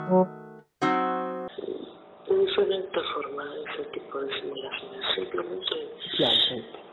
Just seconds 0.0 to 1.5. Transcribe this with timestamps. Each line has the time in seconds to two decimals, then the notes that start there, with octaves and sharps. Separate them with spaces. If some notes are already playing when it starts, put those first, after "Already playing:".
Already playing: D#3 A3 F#4
0.09 F#3
0.82 F#3 C4 D#4 F#4